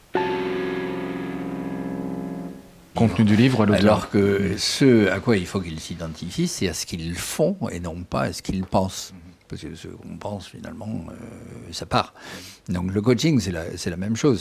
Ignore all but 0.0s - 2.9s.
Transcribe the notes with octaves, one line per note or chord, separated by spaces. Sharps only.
C2 F3 C#4 F#4 A5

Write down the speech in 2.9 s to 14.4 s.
contenu du livre, à. Alors que ce à quoi il faut qu'ils s'identifient, c'est à ce qu'ils font et non pas à ce qu'ils pensent. Parce qu'on pense, finalement, euh, ça part. Donc le coaching, c'est la, même chose.